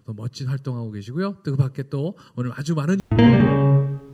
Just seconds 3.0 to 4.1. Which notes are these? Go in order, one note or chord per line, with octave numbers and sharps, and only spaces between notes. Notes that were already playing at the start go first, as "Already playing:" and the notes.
A2
A#3
C3
G3
C#3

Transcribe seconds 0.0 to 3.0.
또 멋진 활동하고 계시고요. 또그 밖에 또 오늘 아주 많은